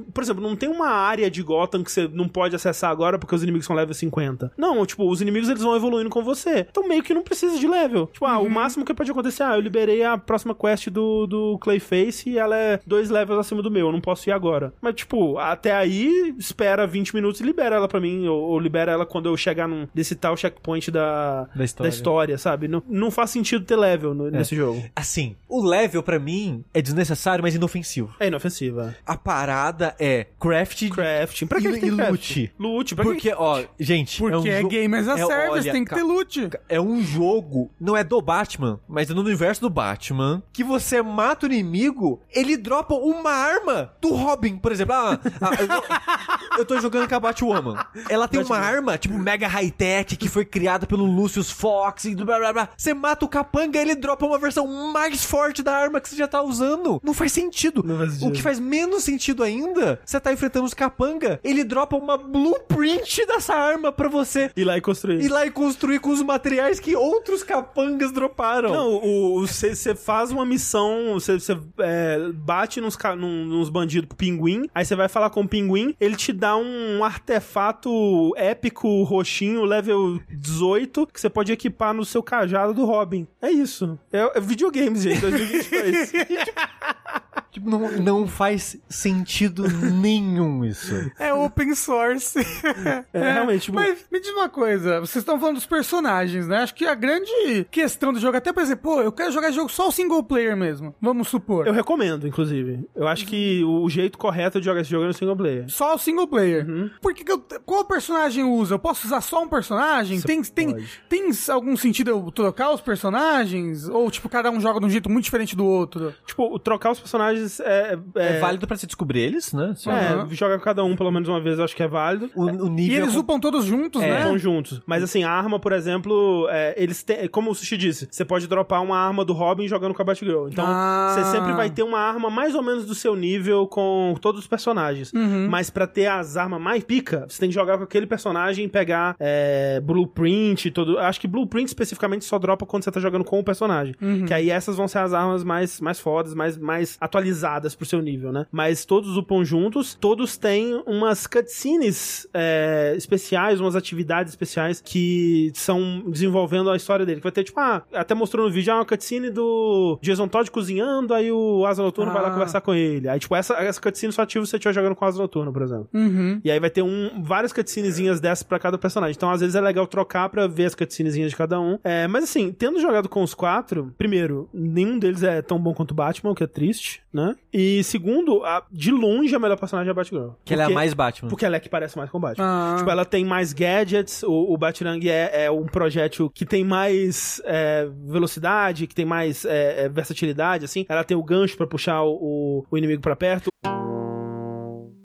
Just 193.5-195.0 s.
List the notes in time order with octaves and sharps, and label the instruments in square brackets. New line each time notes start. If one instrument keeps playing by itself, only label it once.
[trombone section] A#2 [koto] G3